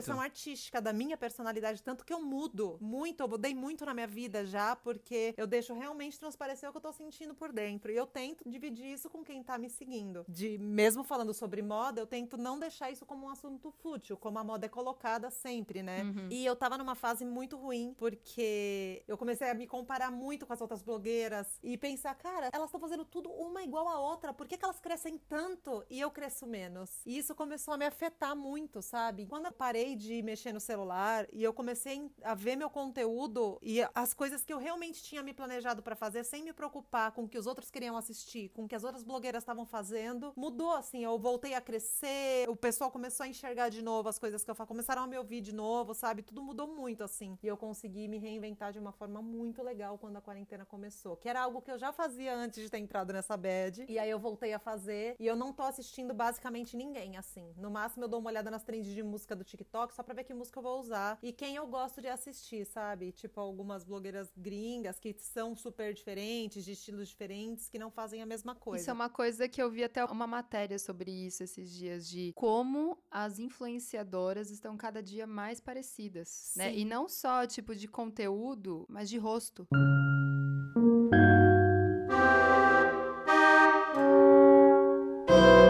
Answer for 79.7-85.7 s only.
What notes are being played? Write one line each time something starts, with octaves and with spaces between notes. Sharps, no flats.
C#3 F6
A#3
G2 D#4 F#4 F5 G6 G#6
E2 C4 G4
D#4 G4 D#5
C3 C#4 G4
B1 E4 C5